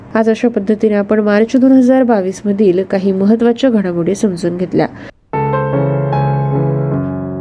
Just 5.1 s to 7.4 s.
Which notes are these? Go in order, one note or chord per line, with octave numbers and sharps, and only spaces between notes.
C#2 A4
C5
C#3 E3 C#5
C#2 G#5
C#3 E3
F#2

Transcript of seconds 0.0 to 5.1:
आज अशा पद्धतीने आपण मार्च दोन हजार बावीस मधील काही महत्त्वाच्या घडामोडी समजून घेतल्या.